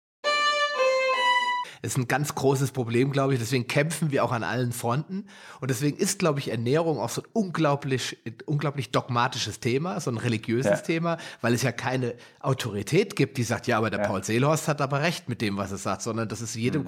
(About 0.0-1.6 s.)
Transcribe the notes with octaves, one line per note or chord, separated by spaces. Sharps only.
D5
C5
B5